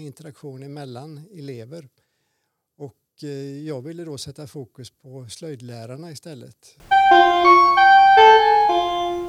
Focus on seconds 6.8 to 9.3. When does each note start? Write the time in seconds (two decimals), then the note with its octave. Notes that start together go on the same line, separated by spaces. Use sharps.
6.91 G5
7.11 F4
7.44 C#6
7.77 G5
8.17 A4
8.39 G#5
8.69 F4